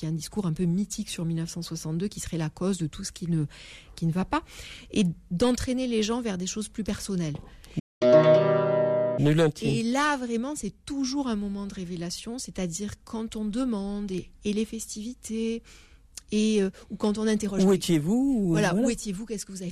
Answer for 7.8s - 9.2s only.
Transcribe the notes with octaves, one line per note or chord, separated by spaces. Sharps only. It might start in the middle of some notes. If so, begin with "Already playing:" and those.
B2
D#3
B3
G3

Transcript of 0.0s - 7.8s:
Il y a un discours un peu mythique sur 1962 qui serait la cause de tout ce qui ne qui ne va pas et d'entraîner les gens vers des choses plus personnelles.